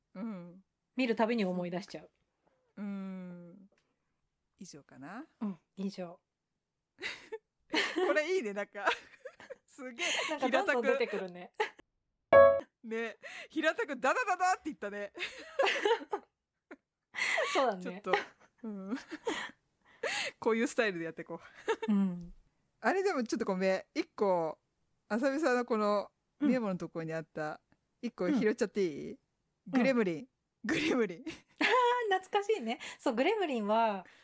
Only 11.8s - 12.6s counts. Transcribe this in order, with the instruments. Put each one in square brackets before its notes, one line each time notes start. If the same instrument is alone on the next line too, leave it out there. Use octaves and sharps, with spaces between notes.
[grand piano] C#5 E5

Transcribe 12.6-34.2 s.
ね。平たくダダダダって言ったね。そうだね。ちょっと。うん。こういうスタイルでやっていこう。うん。あれでもちょっとごめん。一個、あさみさんのこのうんメモのところにあった、一個拾っちゃっていい、グレムリン。グレムリン。あ懐かしいね。そう、グレムリンは、